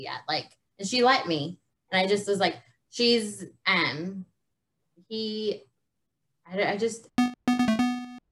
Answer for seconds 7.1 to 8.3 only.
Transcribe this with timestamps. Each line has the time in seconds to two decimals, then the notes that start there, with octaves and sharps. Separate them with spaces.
7.18 B3
7.48 B3
7.58 B3
7.68 A3
7.79 B3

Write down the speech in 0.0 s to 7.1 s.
yet. Like, and she let me. And I just was like, she's um he I, I just